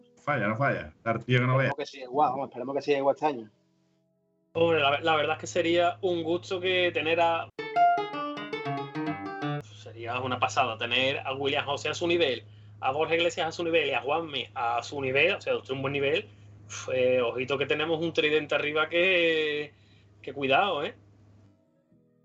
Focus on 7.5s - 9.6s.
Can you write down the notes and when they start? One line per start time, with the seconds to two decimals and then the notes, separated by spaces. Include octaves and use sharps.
7.59 A4
7.76 F5
7.97 G#4
8.13 D4
8.37 G#3
8.53 A4
8.65 C#3
8.77 G#4
8.95 D#3
9.06 G2
9.26 G4
9.42 D3